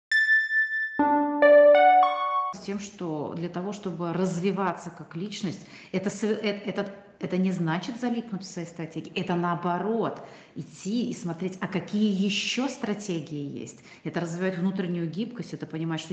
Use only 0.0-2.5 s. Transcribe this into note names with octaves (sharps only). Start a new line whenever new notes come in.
A6
D4
D5
F#5
C#6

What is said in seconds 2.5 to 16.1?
с тем, что для того, чтобы развиваться как личность, это, это, это это не значит залипнуть в своей стратегии, это наоборот, идти и смотреть, а какие еще стратегии есть. Это развивать внутреннюю гибкость, это понимать, что